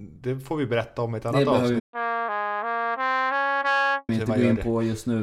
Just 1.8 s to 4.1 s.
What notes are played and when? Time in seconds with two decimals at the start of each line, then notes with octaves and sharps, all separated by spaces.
1.95 A#3
2.28 G#3
2.63 A#3
2.97 C4
3.31 C#4
3.64 C#4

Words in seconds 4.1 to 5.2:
vi inte gå in på just nu.